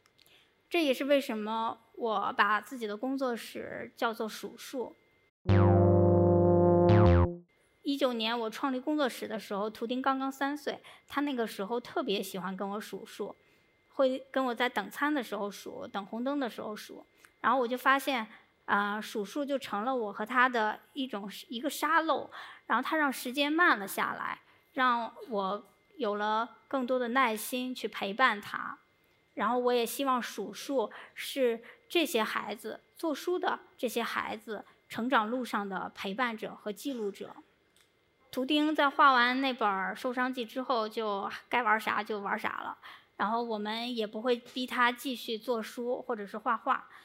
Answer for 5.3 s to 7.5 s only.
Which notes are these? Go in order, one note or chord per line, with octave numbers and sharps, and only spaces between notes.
G2 F3
G#2
F2